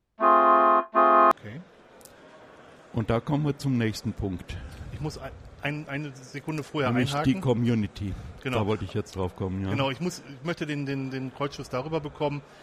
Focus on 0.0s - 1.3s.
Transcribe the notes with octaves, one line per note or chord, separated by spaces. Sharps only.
A3 C4 F4 G#4
A3 C4 F4 G#4